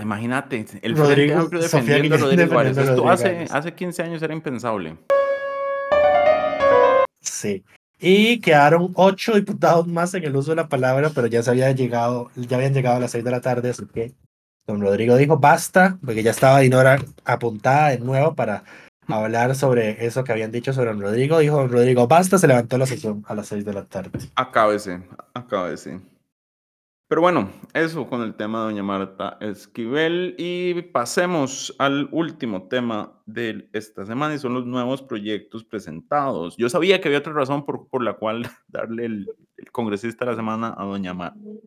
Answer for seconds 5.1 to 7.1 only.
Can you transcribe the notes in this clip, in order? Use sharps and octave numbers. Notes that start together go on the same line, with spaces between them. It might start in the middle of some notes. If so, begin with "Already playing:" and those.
Already playing: C#5
D5
F#5
F5
D#5
C#5
B4
C5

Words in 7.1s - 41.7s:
Sí. Y quedaron ocho diputados más en el uso de la palabra, pero ya se había llegado, ya habían llegado a las seis de la tarde, así que don Rodrigo dijo basta, porque ya estaba Dinora apuntada de nuevo para hablar sobre eso que habían dicho sobre don Rodrigo. Dijo don Rodrigo basta, se levantó la sesión a las seis de la tarde. Acábese, acábese. Pero bueno, eso con el tema de doña Marta Esquivel y pasemos al último tema de esta semana y son los nuevos proyectos presentados. Yo sabía que había otra razón por, por la cual darle el, el congresista de la semana a doña Ma-